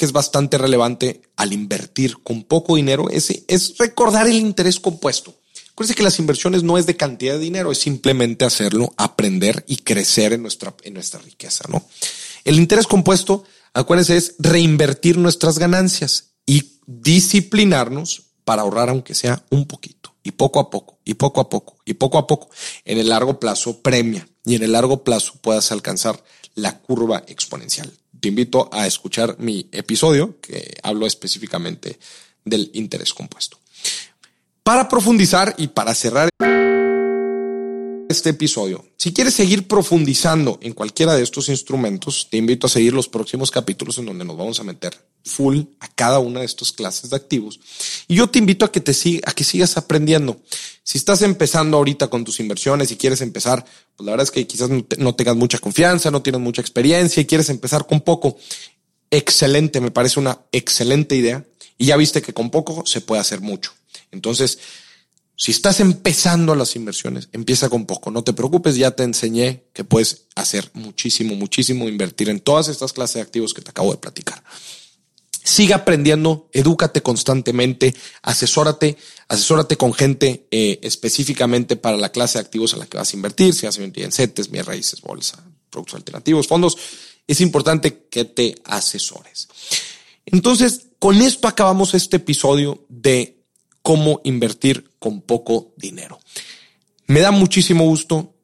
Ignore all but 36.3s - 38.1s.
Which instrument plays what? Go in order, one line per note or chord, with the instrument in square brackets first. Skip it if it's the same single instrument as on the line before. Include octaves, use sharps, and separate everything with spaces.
[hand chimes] A#3 G4 F5 G6 A#6 C#7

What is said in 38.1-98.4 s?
este episodio, si quieres seguir profundizando en cualquiera de estos instrumentos, te invito a seguir los próximos capítulos en donde nos vamos a meter full a cada una de estas clases de activos. Y yo te invito a que te siga, a que sigas aprendiendo. Si estás empezando ahorita con tus inversiones y quieres empezar, pues la verdad es que quizás no, tengas mucha confianza, no tienes mucha experiencia y quieres empezar con poco. Excelente, me parece una excelente idea. Y ya viste que con poco se puede hacer mucho. Entonces, si estás empezando las inversiones, empieza con poco. No te preocupes, ya te enseñé que puedes hacer muchísimo, muchísimo, invertir en todas estas clases de activos que te acabo de platicar. Sigue aprendiendo, edúcate constantemente, asesórate, asesórate con gente eh, específicamente para la clase de activos a la que vas a invertir, si vas a invertir en CETES, bienes raíces, bolsa, productos alternativos, fondos. Es importante que te asesores. Entonces, con esto acabamos este episodio de cómo invertir con poco dinero. Me da muchísimo gusto